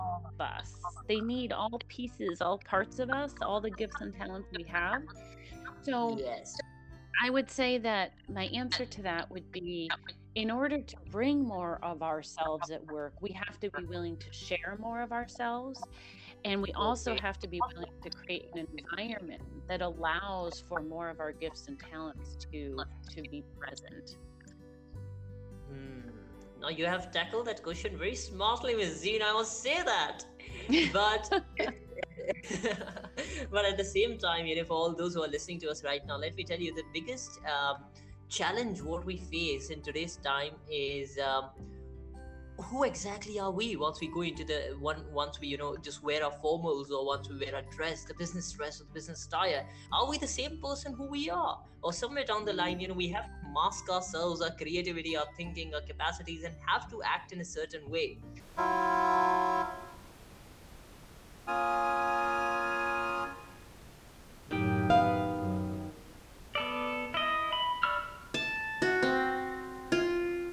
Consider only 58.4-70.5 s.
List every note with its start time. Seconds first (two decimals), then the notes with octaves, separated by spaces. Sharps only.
58.57 F#3 E4 F4
61.47 A#3 C#4 F4 G#5 D#6 F6
64.51 F#2 A2 D#3 G4 G5
64.90 B3 F5
65.39 F#2
66.55 B3 A4 D5
67.14 E4 D#5
67.53 B5
67.83 D5 B5 C#6 E6 F6
68.34 A5
68.82 F#4
69.02 C4
69.92 F4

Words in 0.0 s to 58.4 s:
all of us. They need all pieces, all parts of us, all the gifts and talents we have. So yes. I would say that my answer to that would be in order to bring more of ourselves at work, we have to be willing to share more of ourselves. And we also have to be willing to create an environment that allows for more of our gifts and talents to to be present. Hmm. Now you have tackled that question very smartly, Ms. Jean. I must say that. But but at the same time, you know, for all those who are listening to us right now, let me tell you the biggest um, challenge what we face in today's time is um, who exactly are we once we go into the one once we you know just wear our formals or once we wear our dress the business dress or the business attire? Are we the same person who we are? Or somewhere down the line you know we have mask ourselves our creativity our thinking our capacities and have to act in a certain way.